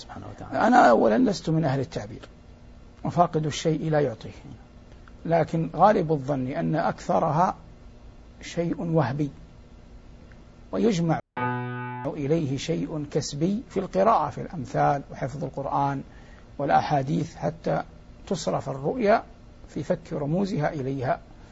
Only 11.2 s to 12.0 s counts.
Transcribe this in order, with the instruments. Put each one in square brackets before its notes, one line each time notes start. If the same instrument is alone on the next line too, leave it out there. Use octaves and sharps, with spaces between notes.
[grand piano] B2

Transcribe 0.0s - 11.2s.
سبحانه وتعالى؟ أنا أولا لست من أهل التعبير وفاقد الشيء لا يعطيه لكن غالب الظن أن أكثرها شيء وهبي ويجمع